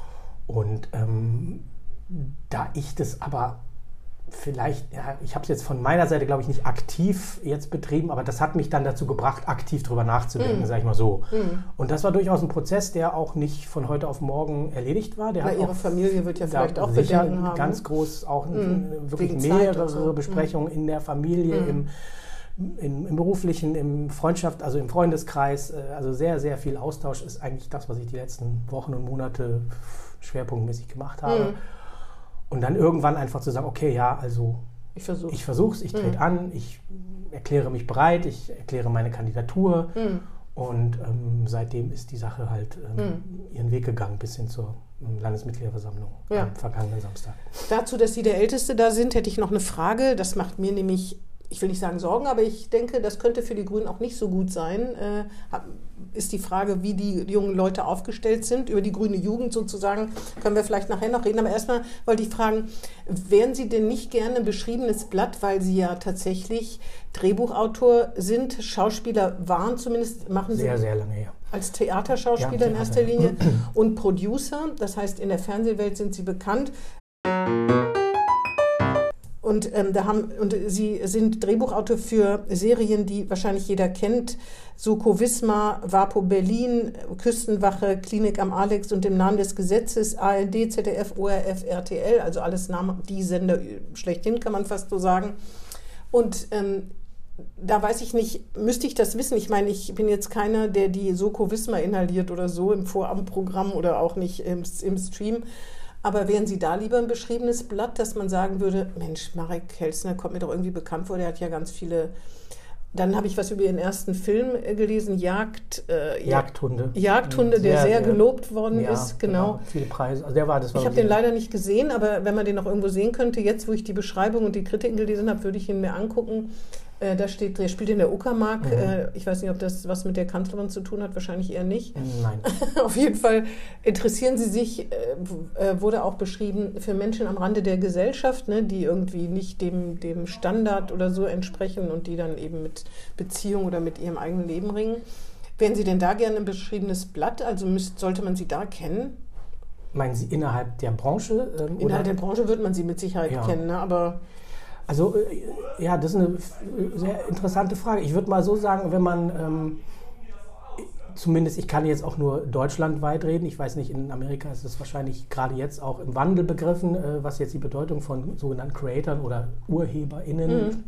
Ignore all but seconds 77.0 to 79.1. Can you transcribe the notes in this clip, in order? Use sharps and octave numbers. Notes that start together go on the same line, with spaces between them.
F#3
A#2
B2
A#4
G4
G#5
B5
D#7
D5
C2
D5